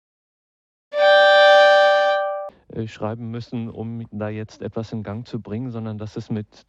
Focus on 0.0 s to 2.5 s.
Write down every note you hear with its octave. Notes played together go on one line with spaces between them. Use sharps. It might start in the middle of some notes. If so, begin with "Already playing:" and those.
D5 G5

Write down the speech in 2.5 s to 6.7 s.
äh, schreiben müssen, um da jetzt etwas in Gang zu bringen, sondern dass es mit